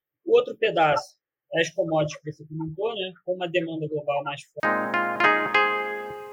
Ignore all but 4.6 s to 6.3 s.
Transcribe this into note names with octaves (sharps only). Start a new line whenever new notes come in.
A#2 G#3 C4 D#4
F4
F4
D#4 G#4
G#4 C5